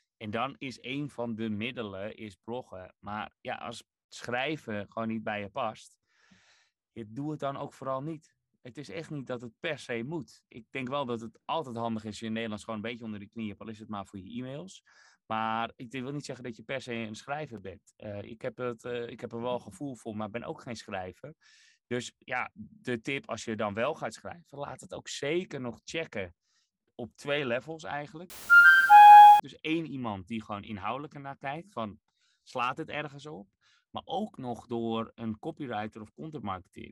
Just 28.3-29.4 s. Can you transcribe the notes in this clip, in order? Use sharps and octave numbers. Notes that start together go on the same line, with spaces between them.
F6
G6
G#5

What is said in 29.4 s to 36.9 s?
Dus één iemand die gewoon inhoudelijk naar kijkt, van slaat het ergens op? Maar ook nog door een copywriter of content marketeer.